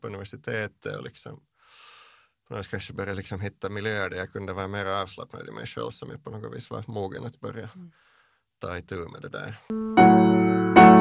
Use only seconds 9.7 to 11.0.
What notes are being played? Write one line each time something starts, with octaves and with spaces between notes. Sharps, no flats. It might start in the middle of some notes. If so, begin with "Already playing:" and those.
Already playing: A3
A2 F#3 A3 F#5
A2 F#3 A3 F#5